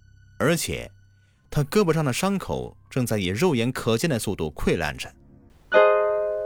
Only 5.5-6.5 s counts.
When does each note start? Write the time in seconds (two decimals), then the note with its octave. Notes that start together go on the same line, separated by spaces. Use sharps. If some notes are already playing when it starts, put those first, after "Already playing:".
5.72 G#4 C5 D#5 A5 F#6